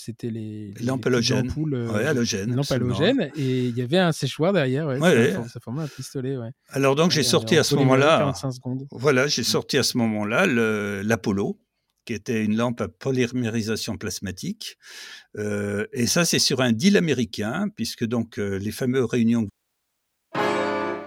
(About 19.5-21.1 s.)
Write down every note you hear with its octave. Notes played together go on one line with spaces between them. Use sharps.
G#1 G#2 C3 F3 D4 E4 G#4